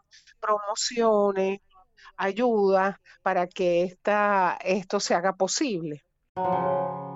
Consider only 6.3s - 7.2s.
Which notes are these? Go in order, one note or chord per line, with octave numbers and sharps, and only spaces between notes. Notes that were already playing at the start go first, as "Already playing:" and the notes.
F#3
F3
C#3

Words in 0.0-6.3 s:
promociones, ayuda para que esta, esto se haga posible.